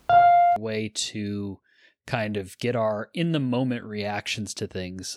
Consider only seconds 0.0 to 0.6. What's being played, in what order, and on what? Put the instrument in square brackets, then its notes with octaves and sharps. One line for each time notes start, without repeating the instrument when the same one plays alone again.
[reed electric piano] F5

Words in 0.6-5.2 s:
way to kind of get our in the moment reactions to things.